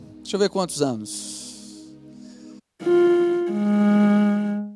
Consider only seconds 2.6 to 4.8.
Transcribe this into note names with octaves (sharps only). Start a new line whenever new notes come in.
F4
G#3